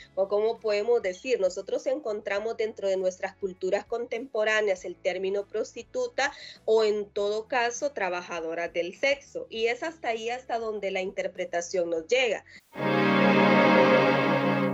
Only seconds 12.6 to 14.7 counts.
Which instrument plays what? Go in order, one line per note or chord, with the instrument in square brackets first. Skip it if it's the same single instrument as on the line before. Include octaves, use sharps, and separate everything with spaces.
[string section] C#3 G3 A#3 C#4 D#4 C5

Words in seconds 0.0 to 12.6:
O como podemos decir, nosotros encontramos dentro de nuestras culturas contemporáneas el término prostituta o en todo caso trabajadora del sexo. Y es hasta ahí hasta donde la interpretación nos llega.